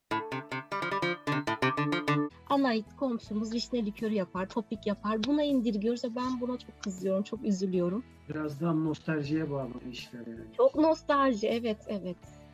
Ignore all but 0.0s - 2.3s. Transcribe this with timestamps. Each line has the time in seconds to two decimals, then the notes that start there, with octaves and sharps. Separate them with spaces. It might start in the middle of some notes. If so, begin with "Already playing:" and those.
0.11 A2
0.32 C3
0.52 C3
0.72 G3
0.82 F3
0.91 G3
1.02 F3
1.27 D3
1.32 C3
1.47 A2
1.62 C3
1.77 D3
1.92 F3
2.08 D3